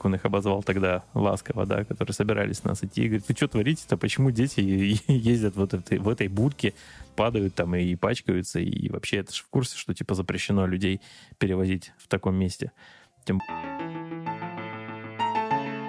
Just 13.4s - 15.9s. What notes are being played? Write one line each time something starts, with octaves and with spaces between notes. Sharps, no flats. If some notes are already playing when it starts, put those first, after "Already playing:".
Already playing: A5
E2
C#4
E3
E3
E3
A2 A5
F3
A2
A2
A2
A2
A3 A#5
A3 A5
C#3 A5
A3